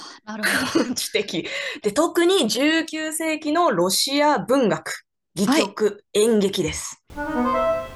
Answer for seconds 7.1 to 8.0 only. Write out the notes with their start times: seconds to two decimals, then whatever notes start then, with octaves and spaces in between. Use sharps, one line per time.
7.16 D4
7.26 D#4
7.35 B3
7.44 C5
7.54 E5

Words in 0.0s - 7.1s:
なるほど。知的。で、特に19世紀のロシア文学、戯曲、演劇です。